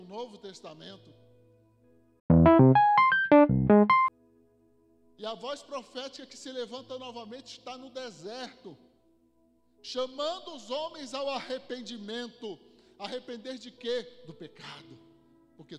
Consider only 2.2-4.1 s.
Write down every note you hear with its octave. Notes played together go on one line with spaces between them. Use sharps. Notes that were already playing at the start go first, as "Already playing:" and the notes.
E2
E4
C3
G#5
C6
G6
D4
C2
G#3
C6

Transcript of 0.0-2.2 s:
o Novo Testamento.